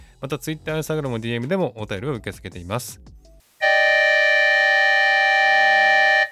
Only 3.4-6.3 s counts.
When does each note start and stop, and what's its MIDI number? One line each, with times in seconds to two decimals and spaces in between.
3.61 6.22 74
3.61 6.22 75
3.61 6.22 79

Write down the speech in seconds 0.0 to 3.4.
また Twitter、Instagram、DM でもお便りを受け付けています。